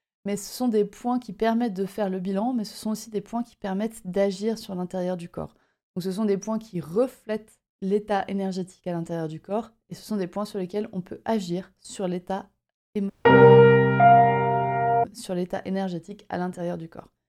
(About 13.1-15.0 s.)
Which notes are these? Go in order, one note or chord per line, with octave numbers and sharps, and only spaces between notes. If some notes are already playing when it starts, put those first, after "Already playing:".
C3 G3 A#4
F5